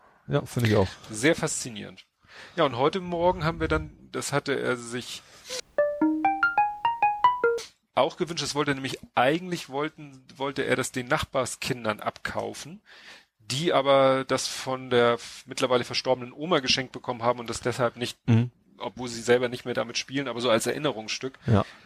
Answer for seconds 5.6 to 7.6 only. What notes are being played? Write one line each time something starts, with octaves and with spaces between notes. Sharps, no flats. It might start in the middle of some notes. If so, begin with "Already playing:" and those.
D5
D#4
G5
F6
G#5
A#5
G#5
B5
A#4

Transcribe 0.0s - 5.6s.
Ja, finde ich auch. sehr faszinierend. Ja, und heute Morgen haben wir dann, das hatte er sich